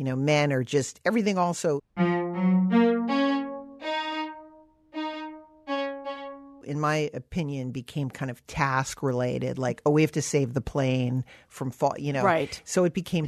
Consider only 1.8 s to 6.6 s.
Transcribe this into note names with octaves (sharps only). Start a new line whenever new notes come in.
F3
F#3
A#3
C#4
D#4
D#4
C#4
C#4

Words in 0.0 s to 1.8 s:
know men are just everything. Also,